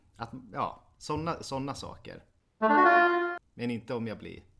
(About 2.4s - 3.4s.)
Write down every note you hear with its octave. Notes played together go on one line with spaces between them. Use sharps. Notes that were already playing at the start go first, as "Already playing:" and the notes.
A3
D4
F#4
F4